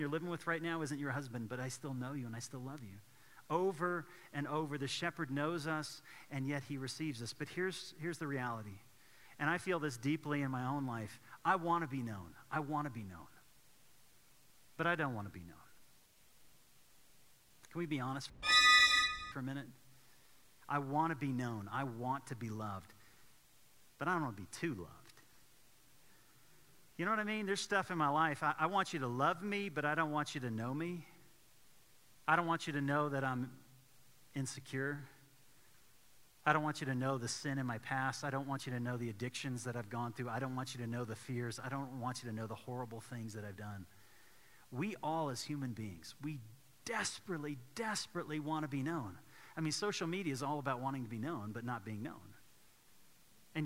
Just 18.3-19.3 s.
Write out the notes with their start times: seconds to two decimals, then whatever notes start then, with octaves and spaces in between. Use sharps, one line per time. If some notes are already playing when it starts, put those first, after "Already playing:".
18.48 D#6 A6 B6